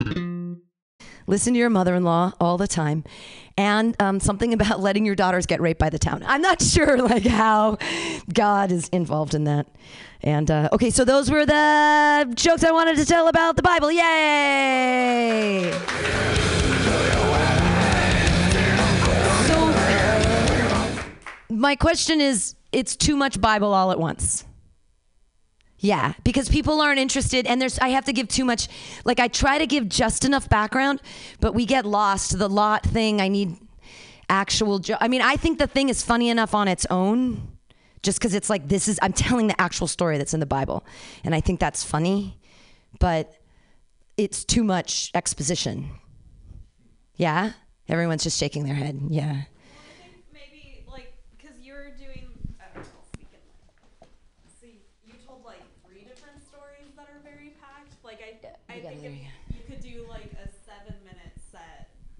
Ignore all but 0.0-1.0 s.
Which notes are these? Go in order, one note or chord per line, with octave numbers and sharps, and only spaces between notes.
A#2
G#2
D#3
F3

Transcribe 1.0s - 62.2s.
Listen to your mother in law all the time. And um, something about letting your daughters get raped by the town. I'm not sure like how God is involved in that. And uh, okay, so those were the jokes I wanted to tell about the Bible. Yay! My question is it's too much Bible all at once. Yeah, because people aren't interested and there's I have to give too much like I try to give just enough background, but we get lost. The lot thing, I need actual jo- I mean, I think the thing is funny enough on its own just cuz it's like this is I'm telling the actual story that's in the Bible. And I think that's funny, but it's too much exposition. Yeah? Everyone's just shaking their head. Yeah. I think if you could do like a seven minute set